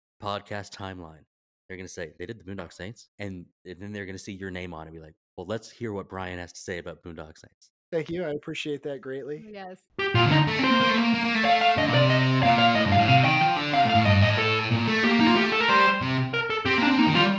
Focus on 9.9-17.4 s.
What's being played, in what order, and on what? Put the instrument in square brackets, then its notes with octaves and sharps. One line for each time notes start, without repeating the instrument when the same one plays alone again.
[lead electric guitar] G4
[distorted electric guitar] A#2 [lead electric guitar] F4
[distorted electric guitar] D3
[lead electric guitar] D#4
[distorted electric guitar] A3
[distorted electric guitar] C4 [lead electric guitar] C5
[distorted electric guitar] A#3
A#3
A3
A#3
A#3
A#3
A3
[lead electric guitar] F5
F5
[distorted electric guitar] D3 [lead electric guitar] D#5
[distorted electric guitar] A#2
[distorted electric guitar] C3 [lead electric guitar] D5
[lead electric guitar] D#5
[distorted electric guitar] A#2 [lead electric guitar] F5
[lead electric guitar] F5
[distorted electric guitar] A2 [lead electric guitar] D#5
[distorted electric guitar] G2
[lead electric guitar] F5
[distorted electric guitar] A2
[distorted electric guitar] C3 [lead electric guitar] F5
[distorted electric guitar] D#3 [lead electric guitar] G5
[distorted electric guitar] F3
D3
[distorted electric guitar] C3 [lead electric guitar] F5
[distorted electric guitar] A2
[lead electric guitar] F5
[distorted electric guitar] A2
[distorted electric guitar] G2 [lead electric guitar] D#5
[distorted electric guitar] A2 [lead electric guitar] D#5
[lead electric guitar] A4
[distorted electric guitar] A#2
A3
[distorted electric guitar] A#3 [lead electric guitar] G4
[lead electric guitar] D#4
F4
[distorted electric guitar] A3 [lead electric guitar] G4
[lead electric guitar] A4
A#4
[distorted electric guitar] G3 [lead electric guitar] C5
[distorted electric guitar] C3
[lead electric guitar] A#4
A4
[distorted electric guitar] C4 [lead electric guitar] G4
[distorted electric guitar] A#3
[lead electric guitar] D4
[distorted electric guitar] C4
[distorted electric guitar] A#3 [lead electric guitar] D#4
[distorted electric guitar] D#3
[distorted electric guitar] G3 [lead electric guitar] F4